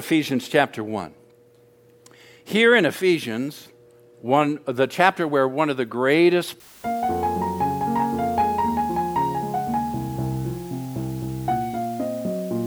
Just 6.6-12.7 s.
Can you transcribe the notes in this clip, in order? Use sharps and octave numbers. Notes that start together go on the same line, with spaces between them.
A#3 F5
F#5
F2
G#5
F#3
A#5
C#3 G#5
G#5
A#3
A#5
G#5
F2
F5
G#3 G#5
A#5
D#2
G#5
F3
G#5
C#3 A#5
G#5
G#3
F#5
D#2
G#5
C2
C2
F3
C3
C2
C2
A#2 F#5
A#2 F5
C4 D#5
F#3 D#5
A#2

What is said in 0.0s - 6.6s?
Ephesians chapter 1. Here in Ephesians, one, the chapter where one of the greatest